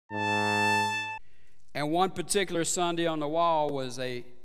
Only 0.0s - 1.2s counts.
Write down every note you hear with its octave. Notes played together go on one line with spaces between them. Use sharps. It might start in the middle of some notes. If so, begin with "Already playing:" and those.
G#2 A5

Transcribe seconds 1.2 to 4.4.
And one particular Sunday on the wall was a